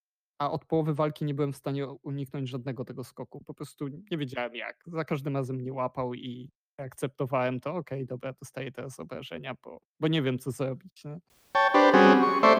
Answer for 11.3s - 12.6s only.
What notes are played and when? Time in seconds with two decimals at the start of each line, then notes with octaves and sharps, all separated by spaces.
11.55 C#5 G5 A5
11.74 D4 G4 B4 C5
11.94 G3 C4 C#4 F#4 G#4
12.23 C#6
12.43 A3 C5 D5 E5 C6 C#6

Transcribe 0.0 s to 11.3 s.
a od połowy walki nie byłem w stanie uniknąć żadnego tego skoku. Po prostu nie wiedziałem jak. Za każdym razem mnie łapał i akceptowałem to, okej, dobra, dostaję teraz obrażenia, bo, bo nie wiem co zrobić. Nie?